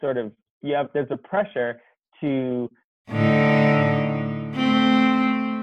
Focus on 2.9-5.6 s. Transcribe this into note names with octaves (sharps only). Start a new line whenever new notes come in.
A2 D3 D#4
A3 C4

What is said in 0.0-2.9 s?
sort of you have there's a pressure to